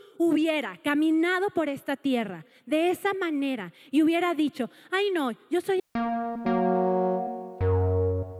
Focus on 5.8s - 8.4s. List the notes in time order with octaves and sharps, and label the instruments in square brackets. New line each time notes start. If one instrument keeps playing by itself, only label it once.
[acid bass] A#3
[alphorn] F#3 [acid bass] A#3
[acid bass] F#2 [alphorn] A#4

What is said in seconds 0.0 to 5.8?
hubiera caminado por esta tierra de esa manera y hubiera dicho, ay no, yo soy